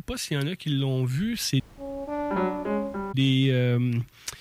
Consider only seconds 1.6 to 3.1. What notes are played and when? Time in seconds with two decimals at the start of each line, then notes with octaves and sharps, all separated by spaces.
1.78 C#4
2.08 D4
2.31 G3
2.36 F#3 D4
2.65 G#3 C#4
2.94 G3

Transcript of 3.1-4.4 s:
des, euh,